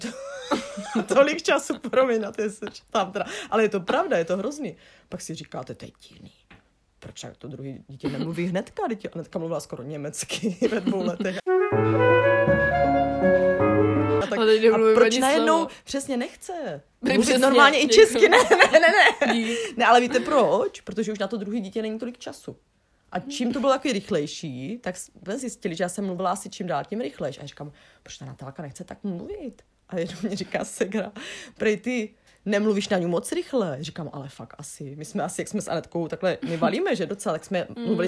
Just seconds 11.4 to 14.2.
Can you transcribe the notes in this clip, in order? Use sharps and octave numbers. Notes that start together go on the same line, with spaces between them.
F#4
G#4
A2 A4
C#5
B4
F4
C#5
D2 C#5
F5
C#4
F#3 C#5
C#5
G#2 G#4
A4
D4 A4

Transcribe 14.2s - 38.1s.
A, tak, teď nemluví a proč najednou slovo. přesně nechce? Přesně, Mluvit normálně i česky. Ne, ne, ne, ne. Dík. Ne, ale víte proč? Protože už na to druhý dítě není tolik času. A čím to bylo takový rychlejší, tak jsme zjistili, že já jsem mluvila asi čím dál tím rychlejš. A říkám, proč ta Natálka nechce tak mluvit? A jednou mě říká Segra, prej ty nemluvíš na ní moc rychle. Říkám, ale fakt asi. My jsme asi, jak jsme s Anetkou takhle, my valíme, že docela, tak jsme mluvili